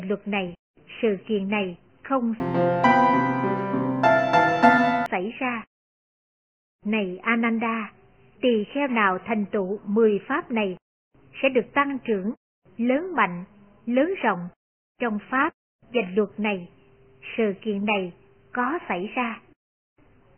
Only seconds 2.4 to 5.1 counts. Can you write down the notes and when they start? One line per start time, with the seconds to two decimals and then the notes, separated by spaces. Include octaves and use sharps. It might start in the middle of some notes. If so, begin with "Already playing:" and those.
Already playing: C3 F3
2.54 F3
2.84 B3 G5 B5
3.13 C3
3.43 G3
3.73 C3
4.03 E4 F5 A5
4.33 E3 F5 A5
4.63 B3 F5 A5